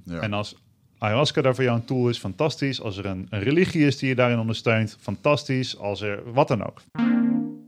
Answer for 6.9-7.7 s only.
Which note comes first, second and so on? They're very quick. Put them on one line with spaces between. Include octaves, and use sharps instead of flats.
D#3 A#3 C4 D4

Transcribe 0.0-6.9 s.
Ja. En als ayahuasca daar voor jou een tool is, fantastisch. Als er een, een religie is die je daarin ondersteunt, fantastisch. Als er wat dan ook.